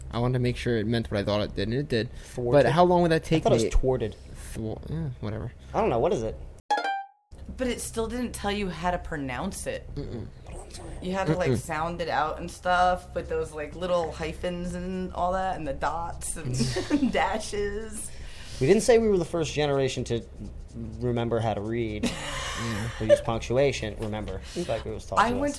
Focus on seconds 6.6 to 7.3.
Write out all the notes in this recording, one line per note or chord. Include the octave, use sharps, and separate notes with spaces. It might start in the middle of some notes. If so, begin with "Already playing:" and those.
G#5
F5
G5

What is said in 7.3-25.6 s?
But it still didn't tell you how to pronounce it. You had to like sound it out and stuff, with those like little hyphens and all that, and the dots and dashes. We didn't say we were the first generation to remember how to read We use punctuation. Remember, like it was taught I went us.